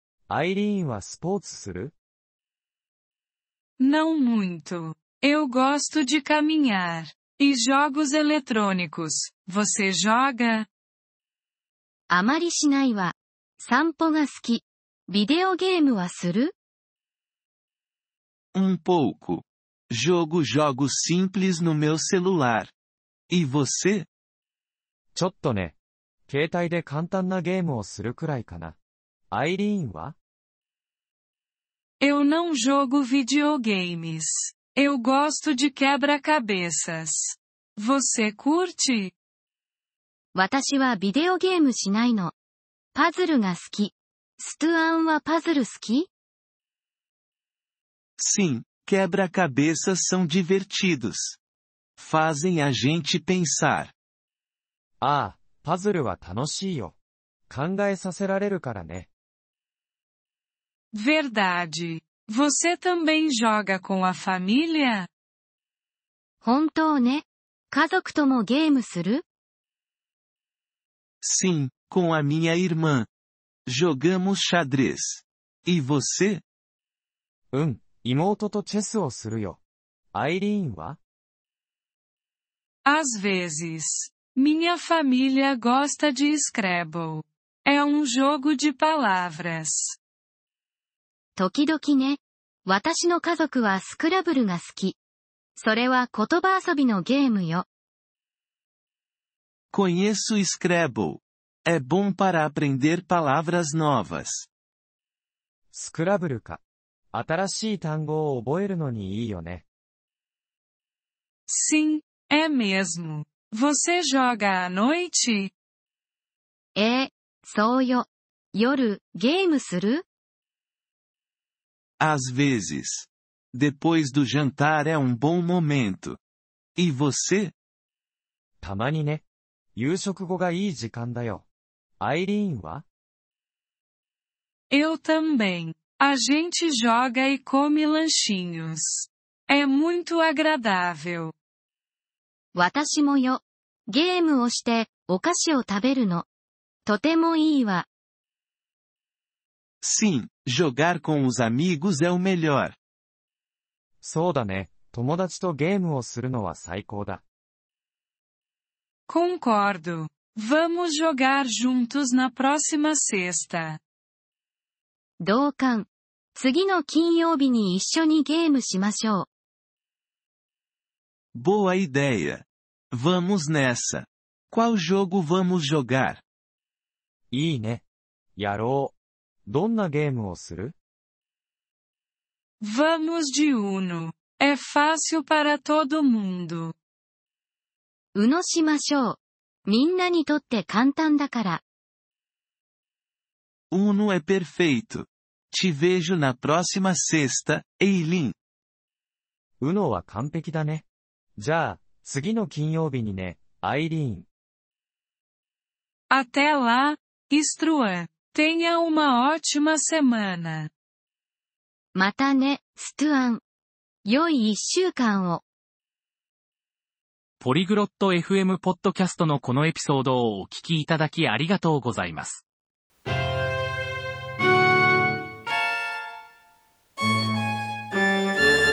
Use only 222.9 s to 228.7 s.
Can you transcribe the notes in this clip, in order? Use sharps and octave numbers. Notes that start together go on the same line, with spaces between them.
F2 G#2 C3 G4 C5 E5 F5
A2 D3 F#4 F#5 C#6
A#4 C#5 F5 A5
A2 C#6
G#5
G3 A6
D#2 D3 F6 A6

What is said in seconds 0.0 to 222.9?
アイリーンはスポーツする Não muito. Eu gosto de caminhar. E jogos eletrônicos. Você joga? あまりしないわ。散歩が好き。ビデオゲームはする Um pouco. Jogo jogos simples no meu celular. E você? ちょっとね。携帯で簡単なゲームをするくらいかな。アイリーンは Eu não jogo videogames. Eu gosto de quebra-cabeças. Você curte? 私はビデオゲームしないの。パズルが好き。ストゥアンはパズル好き Sim, quebra-cabeças são divertidos. Fazem a gente pensar. ああ、 パズルは楽しいよ。考えさせられるからね。Verdade. Você também joga com a família? 本当ね。家族ともゲームする Sim, com a minha irmã. Jogamos xadrez. E você? うん、妹とチェスをするよ。アイリーンは Às vezes. Minha família gosta de Scrabble. É um jogo de palavras. 時々ね。私の家族はスクラブルが好き。それは言葉遊びのゲームよ。Conheço Scrabble. É bom para aprender palavras novas. スクラブルか。新しい単語を覚えるのにいいよね。Sim, é mesmo. Você joga à noite? ええ、そうよ。夜、ゲームする Às vezes. Depois do jantar é um bom momento. E você? たまにね。夕食後がいい時間だよ。アイリーンは Eu também. A gente joga e come lanchinhos. É muito agradável. 私もよ。ゲームをして、お菓子を食べるの。とてもいいわ。Sim, jogar com os amigos é o melhor. そうだね。友達とゲームをするのは最高だ。Concordo. Vamos jogar juntos na próxima sexta. 同感。次の金曜日に一緒にゲームしましょう。Boa ideia. Vamos nessa. Qual jogo vamos jogar? いいね。やろう。どんなゲームをする Vamos de Uno. É fácil para todo mundo. うのしましょう。みんなにとって簡単だから。Uno é perfeito. Te vejo na próxima sexta, Eileen. うのは完璧だね。じゃあ、 次の金曜日にね、アイリーン。Até lá, Struan. Tenha uma ótima semana. またね、ストゥアン。良い一週間を。ポリグロット FM ポッドキャストのこのエピソードをお聞きいただきありがとうございます。